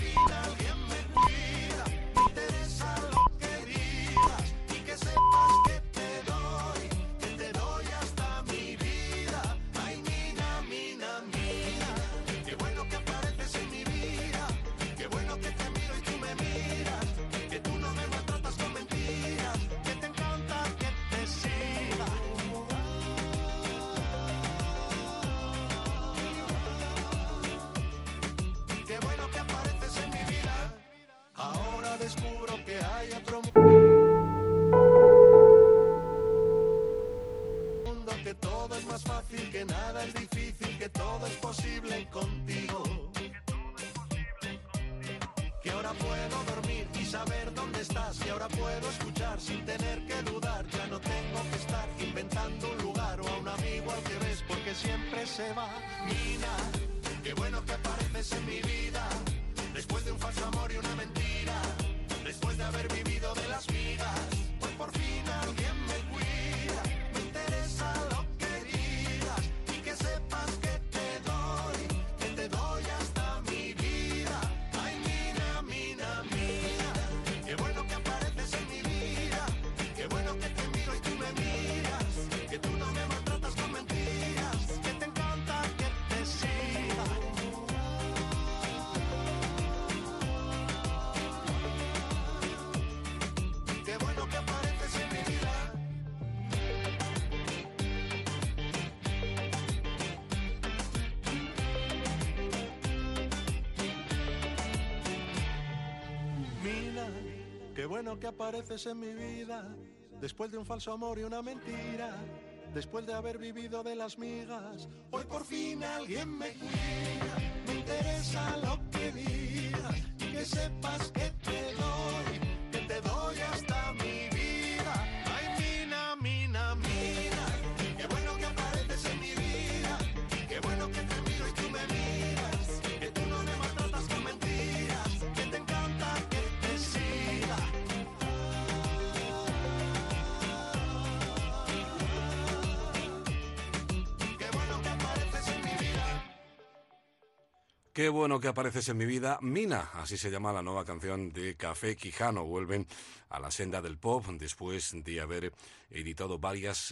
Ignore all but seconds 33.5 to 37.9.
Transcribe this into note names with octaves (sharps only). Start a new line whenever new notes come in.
G2 E3 A4
B4
B4
A4
A4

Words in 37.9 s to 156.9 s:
mundo, que todo es más fácil, que nada es difícil, que todo es posible contigo. Que ahora puedo dormir y saber dónde estás, que ahora puedo escuchar sin tener que dudar. Ya no tengo que estar inventando un lugar o a un amigo al que ves, porque siempre se va. Mina, qué bueno que apareces en mi vida, después de un falso amor y una mentira. Después de haber vivido de las migas, hoy por fin alguien bueno que apareces en mi vida. Después de un falso amor y una mentira. Después de haber vivido de las migas. Hoy por fin alguien me cuida. Me interesa lo que digas. Y que sepas que te doy. Que te doy hasta Qué bueno que apareces en mi vida, Mina, así se llama la nueva canción de Café Quijano. Vuelven a la senda del pop después de haber editado varias